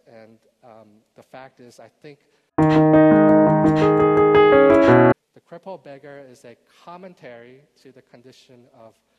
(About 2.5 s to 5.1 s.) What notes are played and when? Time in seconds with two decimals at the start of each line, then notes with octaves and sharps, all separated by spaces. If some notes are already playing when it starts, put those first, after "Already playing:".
2.58 D#3
2.76 D#3
2.93 D#4
3.11 G#3
3.29 D#4
3.46 D#3
3.64 D#3
3.82 G#4
3.99 G#4
4.17 G#4
4.35 G#4
4.52 C#4
4.70 E4
4.88 B2